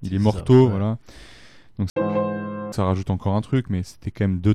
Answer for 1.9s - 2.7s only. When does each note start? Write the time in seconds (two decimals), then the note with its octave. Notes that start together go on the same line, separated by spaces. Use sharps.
1.96 G#2 E3 C5
2.15 C5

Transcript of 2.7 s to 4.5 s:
ça rajoute encore un truc, mais c'était quand même deux